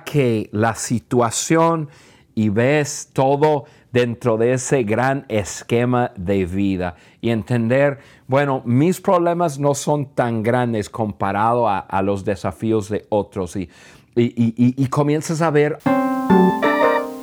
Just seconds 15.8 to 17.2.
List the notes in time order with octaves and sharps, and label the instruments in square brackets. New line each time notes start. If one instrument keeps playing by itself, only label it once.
[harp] C4 [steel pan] C#4
[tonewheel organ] F#3 [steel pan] G3 A3 [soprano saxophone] A5
[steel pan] D4 A4 E5 [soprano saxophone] D5 [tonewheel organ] A#5
[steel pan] A#4 C5 D#5